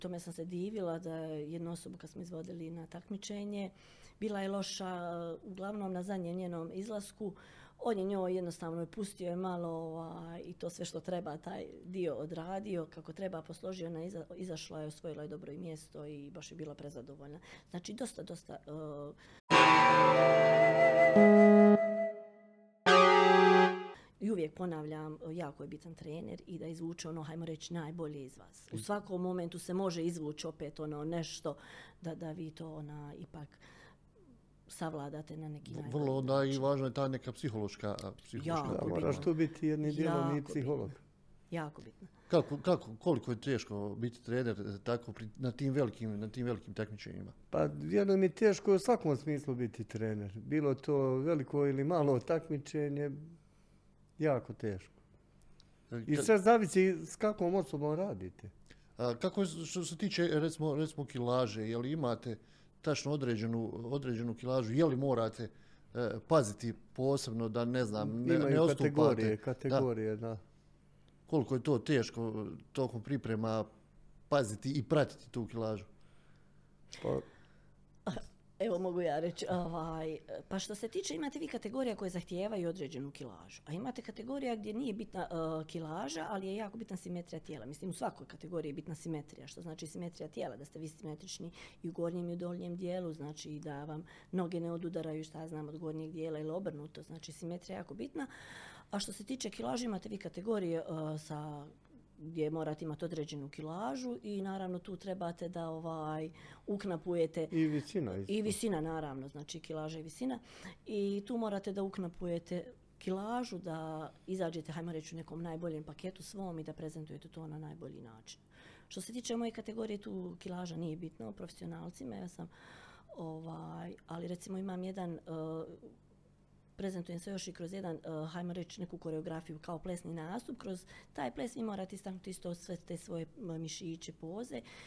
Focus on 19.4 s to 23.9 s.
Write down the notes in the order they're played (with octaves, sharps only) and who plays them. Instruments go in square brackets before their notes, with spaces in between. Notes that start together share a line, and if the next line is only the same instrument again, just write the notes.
[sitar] D#2 A2 C3 [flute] B5
[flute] E5
[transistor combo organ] G#3
[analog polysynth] F#3 G4 G#4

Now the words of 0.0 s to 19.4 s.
tome sam se divila da je jednu osobu kad smo izvodili na takmičenje, bila je loša uglavnom na zadnjem njenom izlasku, on je njoj jednostavno je pustio je malo ovaj, i to sve što treba taj dio odradio, kako treba posložio, ona iza, izašla je, osvojila je dobro i mjesto i baš je bila prezadovoljna. Znači dosta, dosta uh,